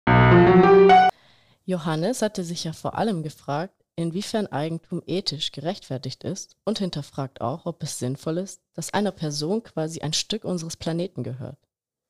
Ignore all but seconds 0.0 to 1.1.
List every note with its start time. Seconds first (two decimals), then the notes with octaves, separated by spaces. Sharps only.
0.07 B1
0.31 F3
0.47 F#3
0.63 G4
0.89 F#5